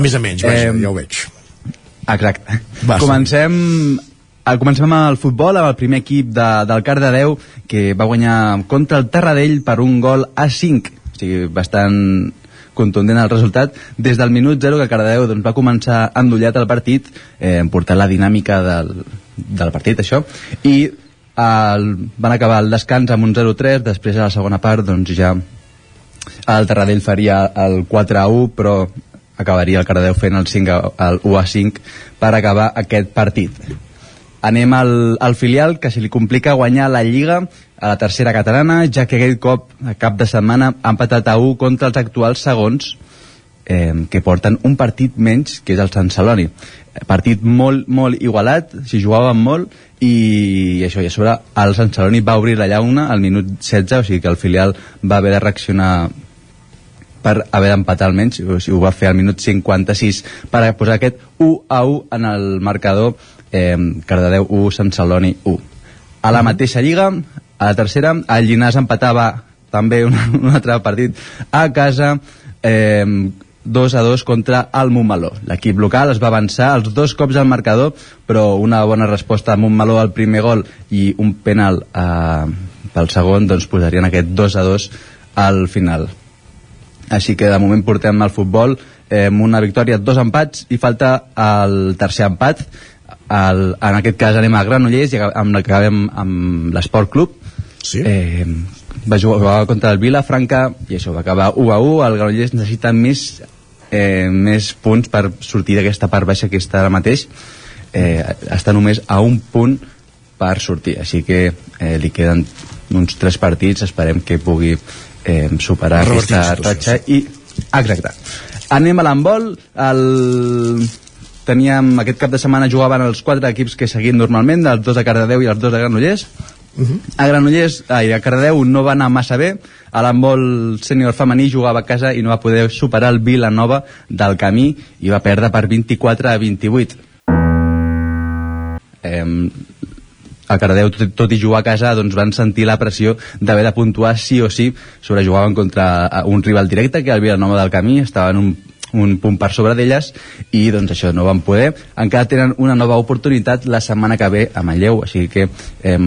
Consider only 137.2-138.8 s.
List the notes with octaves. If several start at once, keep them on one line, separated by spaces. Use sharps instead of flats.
E2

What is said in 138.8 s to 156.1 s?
Eh, a Cardeu, tot, tot i jugar a casa, doncs van sentir la pressió d'haver de puntuar sí o sí sobre jugaven contra un rival directe, que el Vilanova del Camí, estaven un, un punt per sobre d'elles i doncs això no van poder encara tenen una nova oportunitat la setmana que ve a Manlleu així que eh,